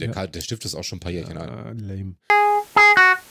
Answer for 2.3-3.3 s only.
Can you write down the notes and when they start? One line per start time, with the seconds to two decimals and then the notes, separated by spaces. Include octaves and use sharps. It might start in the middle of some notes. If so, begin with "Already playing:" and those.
Already playing: G#4
2.76 G#4
2.97 F#4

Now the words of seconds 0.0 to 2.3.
Der, Ja. Der Stift ist auch schon ein paar Jährchen alt. Ah, lame.